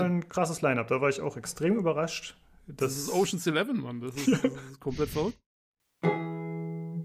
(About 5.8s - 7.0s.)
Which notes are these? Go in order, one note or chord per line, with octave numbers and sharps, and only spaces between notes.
E3 G#4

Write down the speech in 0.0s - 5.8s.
Fall ein krasses Line-Up. Da war ich auch extrem überrascht. Das ist Ocean's Eleven, Mann. Das ist, das ist komplett verrückt.